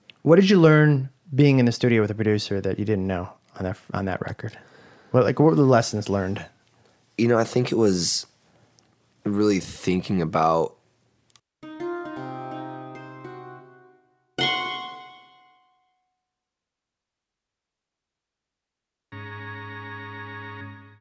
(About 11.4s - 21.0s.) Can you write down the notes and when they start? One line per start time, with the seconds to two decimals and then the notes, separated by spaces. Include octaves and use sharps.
11.63 D#4
11.80 F4
12.05 D#4
12.16 C3
12.51 D#4
12.95 C5
13.24 F#4
14.38 F#5 C6 C#6
19.12 G#2 C#4 A#5